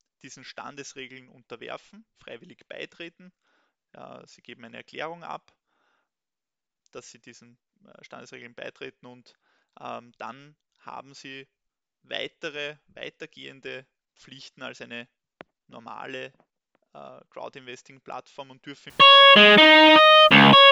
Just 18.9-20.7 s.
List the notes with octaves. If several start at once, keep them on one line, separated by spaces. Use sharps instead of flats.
C#5
G#3
D#4
D#5
C#2
C#5